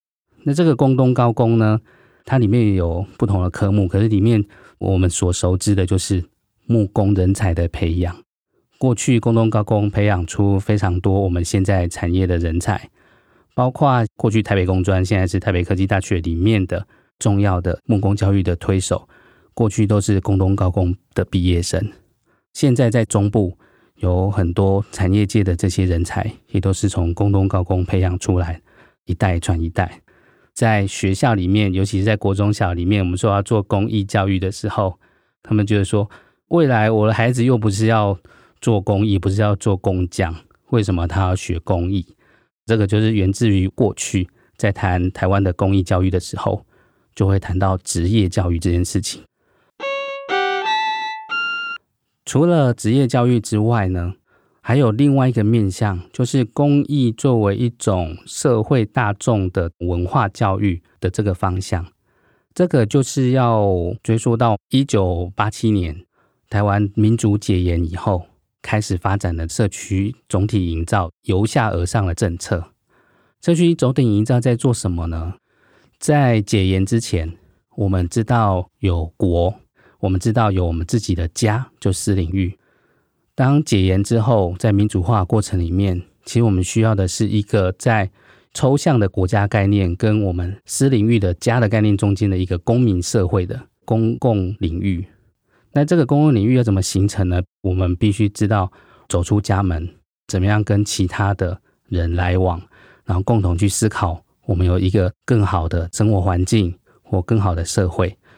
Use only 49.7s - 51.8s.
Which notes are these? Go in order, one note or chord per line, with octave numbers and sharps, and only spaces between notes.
C#5
G4 F#5
A5 B6
F6